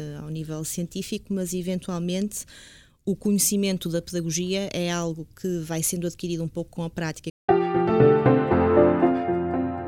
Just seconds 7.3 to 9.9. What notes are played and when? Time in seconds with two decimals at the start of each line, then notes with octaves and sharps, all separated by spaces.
7.49 F3 G4
7.74 F3
7.87 A3 A4
8.00 D3
8.26 D3 C4 C5
8.51 F2 A3 A4
8.77 F3 D4 D5
9.02 C4 F4 F5
9.28 F3
9.54 C4